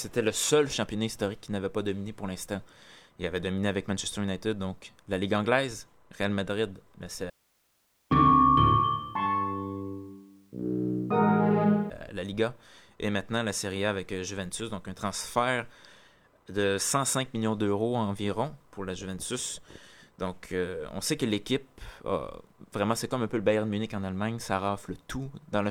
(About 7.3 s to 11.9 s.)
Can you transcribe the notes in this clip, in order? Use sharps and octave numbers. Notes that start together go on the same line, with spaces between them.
C#2 D3 C4 C#6 D6
D#1 D2 A2 G7
G2 A5 C6 C#6
B1
A1 G#3 A#4 F#5 D#6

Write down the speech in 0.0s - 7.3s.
C'était le seul championnat historique qui n'avait pas dominé pour l'instant. Il avait dominé avec Manchester United, donc la Ligue anglaise, Real Madrid, la,